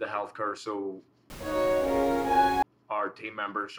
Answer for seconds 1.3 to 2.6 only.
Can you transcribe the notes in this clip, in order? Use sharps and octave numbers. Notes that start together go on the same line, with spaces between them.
A#3 D#4 F#4 C#5
C#4 F4 G#4 A#4
C#4 F#4 G#5